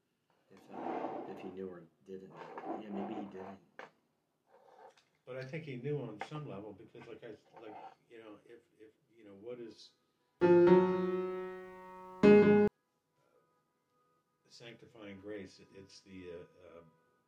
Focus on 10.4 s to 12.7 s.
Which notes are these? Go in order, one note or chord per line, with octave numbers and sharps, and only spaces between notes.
F3
F#3
G#3
G#3